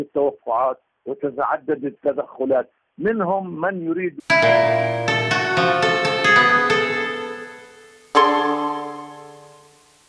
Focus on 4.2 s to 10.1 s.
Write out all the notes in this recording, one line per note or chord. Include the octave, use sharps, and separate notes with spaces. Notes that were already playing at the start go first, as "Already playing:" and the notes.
E4
A#2
A4
F#4
F3
A4
A4
G#4
B3
A4
D3 G#4 A4 C6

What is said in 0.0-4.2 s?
التوقعات وتتعدد التدخلات. منهم من يريد